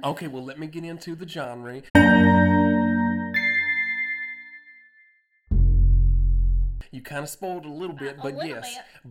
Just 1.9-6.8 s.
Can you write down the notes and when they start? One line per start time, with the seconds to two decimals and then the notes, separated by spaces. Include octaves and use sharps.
1.95 F#2 A#3 D4 A#5 G6 A#6
3.34 A6 C7
5.51 F1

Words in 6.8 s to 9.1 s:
You kind of spoiled a little bit, A but little yes, bit.